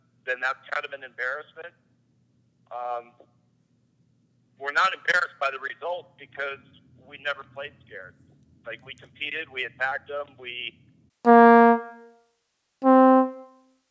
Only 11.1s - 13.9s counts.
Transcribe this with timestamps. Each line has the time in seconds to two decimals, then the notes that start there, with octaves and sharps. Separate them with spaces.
11.27 A#3
12.84 C4